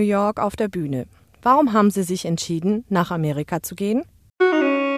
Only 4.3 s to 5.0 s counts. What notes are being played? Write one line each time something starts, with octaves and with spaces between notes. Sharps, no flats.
F#4
D#4
C#4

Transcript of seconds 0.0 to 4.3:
York auf der Bühne. Warum haben Sie sich entschieden, nach Amerika zu gehen?